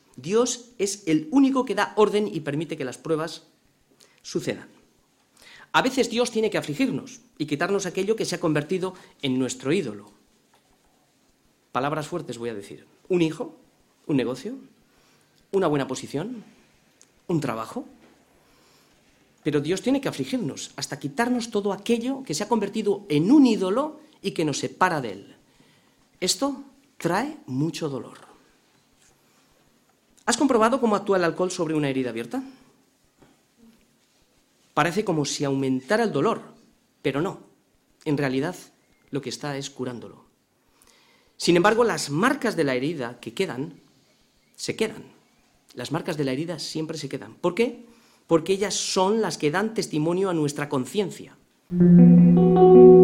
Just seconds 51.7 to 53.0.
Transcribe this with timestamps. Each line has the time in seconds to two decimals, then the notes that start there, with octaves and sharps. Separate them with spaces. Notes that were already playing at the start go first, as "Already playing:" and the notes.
Already playing: F3
51.80 F3
51.99 B3
52.18 B3
52.37 F#4
52.56 F#4
52.75 B3